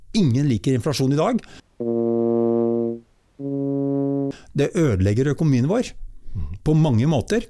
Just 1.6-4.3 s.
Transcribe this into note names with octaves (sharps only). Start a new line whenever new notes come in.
A#2
C#3